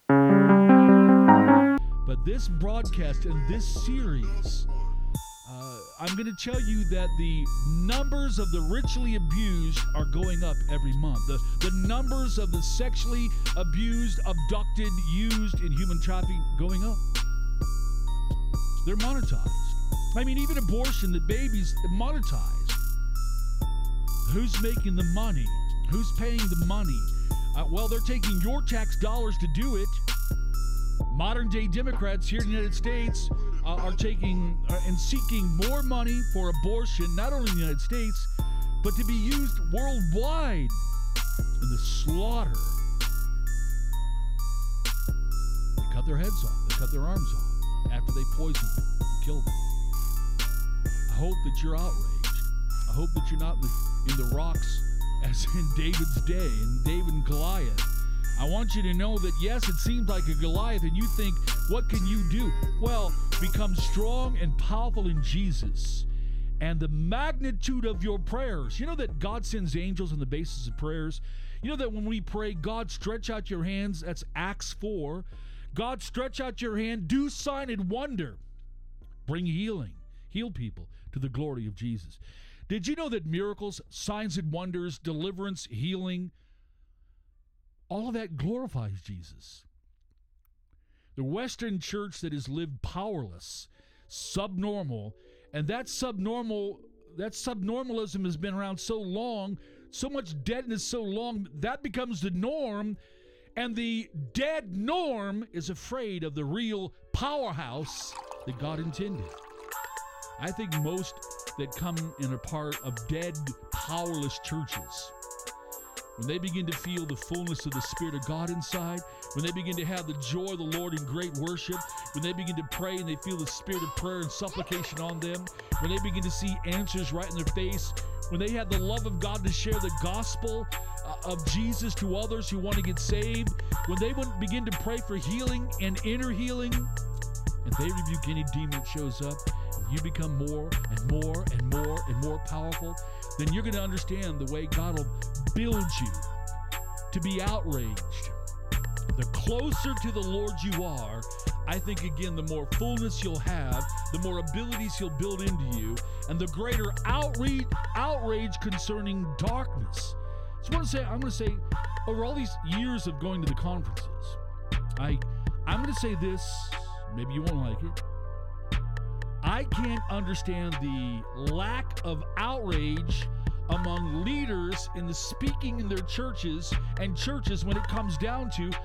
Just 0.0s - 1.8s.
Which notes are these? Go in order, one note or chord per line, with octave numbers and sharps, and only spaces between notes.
C#3
G3
G3
C4
G3
C4
G#2 G5 A#5
C#4